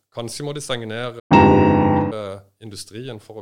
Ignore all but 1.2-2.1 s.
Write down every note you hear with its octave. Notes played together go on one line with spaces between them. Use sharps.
G1 F2 G#2 G3 A#5 E7